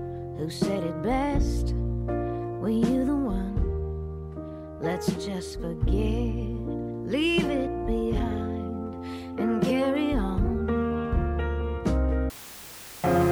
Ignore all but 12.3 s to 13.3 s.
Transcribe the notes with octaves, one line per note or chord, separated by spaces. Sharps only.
F2 C#3 F3 C4